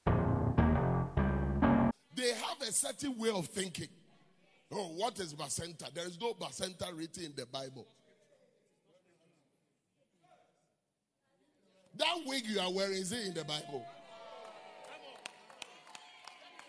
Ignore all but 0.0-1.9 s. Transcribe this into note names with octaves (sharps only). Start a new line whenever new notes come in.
D1 F2 A#2 F3
E1 D#2 A#3
F1
C#2 G3
F#1 C2 A#3 C#4